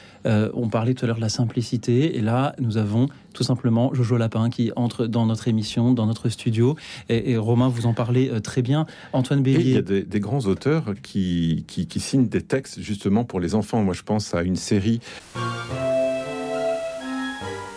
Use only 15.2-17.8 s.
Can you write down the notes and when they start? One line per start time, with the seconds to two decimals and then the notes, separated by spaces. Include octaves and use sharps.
15.35 A#2 F3 C#6 D6 F6 G6
15.69 F2 C3 C4 E5
16.23 D3
16.54 F6
17.00 C4 G#5 A#5 G#6
17.41 G2 A#4 B5